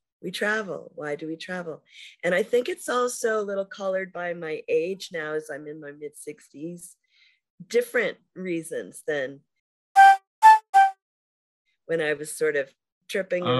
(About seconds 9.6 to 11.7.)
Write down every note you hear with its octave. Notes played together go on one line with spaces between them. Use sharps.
G5
A5
G5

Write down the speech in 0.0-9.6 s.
we travel. Why do we travel? And I think it's also a little colored by my age now, as I'm in my mid 60s, different reasons than